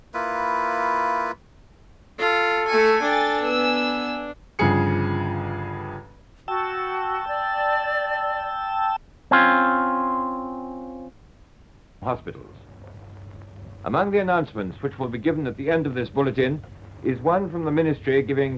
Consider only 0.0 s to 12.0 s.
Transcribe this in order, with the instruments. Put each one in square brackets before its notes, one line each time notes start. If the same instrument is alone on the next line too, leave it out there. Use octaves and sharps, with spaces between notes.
[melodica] A#3 E4 F4 B4
[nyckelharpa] F4 [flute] A4
[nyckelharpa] A3 G#5 [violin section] C#6
[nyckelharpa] D4 [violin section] G5 G#5 A6
[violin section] B3 G#5 E6
[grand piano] G1 G2 C#3 F3 G#4 C#7
[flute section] F#4 [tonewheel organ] G5 A5 E6
[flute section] D5
[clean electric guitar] C4 C#4 F4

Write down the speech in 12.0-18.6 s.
hospitals. Among the announcements which will be given at the end of this bulletin is one from the Ministry giving